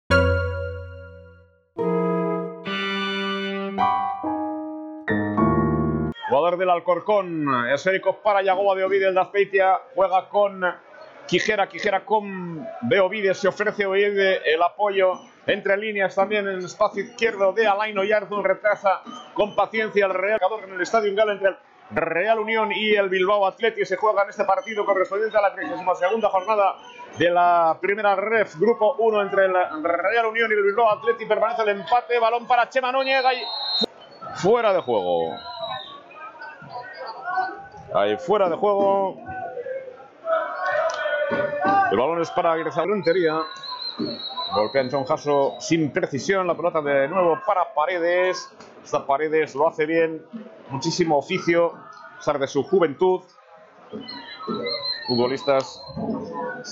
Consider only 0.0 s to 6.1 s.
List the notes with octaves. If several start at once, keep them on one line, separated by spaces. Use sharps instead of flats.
F2 B4 C#5 F6
F3 E4 G#4 A#4
G3 D6 F#6
F#5 G5 B5 C#6 D6
D#4 G#5
G#2 D#4 A4 A6 A#6
D#2 A2 F4 C#6